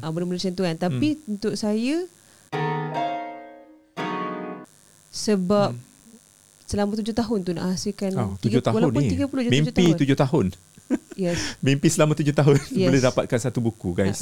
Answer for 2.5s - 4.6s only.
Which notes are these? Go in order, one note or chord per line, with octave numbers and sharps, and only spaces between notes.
D#3 A#3 B3 G#4 A4
D#4 C5 C#5 F5
D3 F3 F#3 G#3 B3 D#4